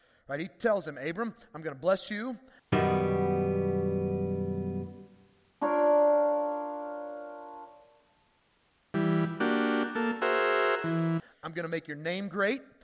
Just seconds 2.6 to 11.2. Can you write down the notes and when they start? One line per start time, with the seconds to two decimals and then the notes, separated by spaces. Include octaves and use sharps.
2.73 F#2 B2 D#3 G3 B3
5.61 D4 F4 A#4 C#5
8.94 E3 G3
9.40 A#3 D4 F#4 G4
9.95 A#3 A4
10.22 F#4 G#4 A#4 C5 E5
10.84 E3